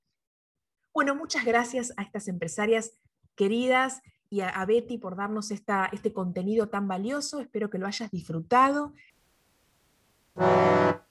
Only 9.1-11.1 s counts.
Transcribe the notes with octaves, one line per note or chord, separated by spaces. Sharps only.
G2 B2 E3 F#3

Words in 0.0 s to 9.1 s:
Bueno, muchas gracias a estas empresarias queridas y a, Betty por darnos esta, este contenido tan valioso. Espero que lo hayas disfrutado